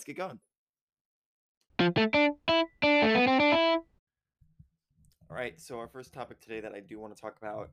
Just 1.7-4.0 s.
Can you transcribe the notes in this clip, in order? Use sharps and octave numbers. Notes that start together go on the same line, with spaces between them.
F3
A3
D4
E4
D4
A3
B3
C4
D4
E4